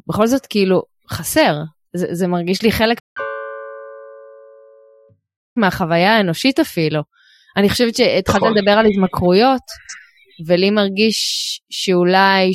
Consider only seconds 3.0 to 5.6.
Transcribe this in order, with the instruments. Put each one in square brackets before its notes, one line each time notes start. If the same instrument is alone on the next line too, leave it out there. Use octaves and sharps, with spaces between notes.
[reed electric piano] A4 C#5 C6 D6 F#6 G6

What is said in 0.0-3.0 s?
בכל זאת כאילו חסר, זה, זה מרגיש לי חלק